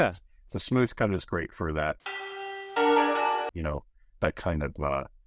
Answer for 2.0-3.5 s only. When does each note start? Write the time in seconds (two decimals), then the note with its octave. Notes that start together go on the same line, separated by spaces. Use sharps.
2.06 G4
2.76 D4 A#4 F#5 A#5
2.96 D4 G#4 D5
3.15 F#4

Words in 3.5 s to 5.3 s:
You know that kind of uh,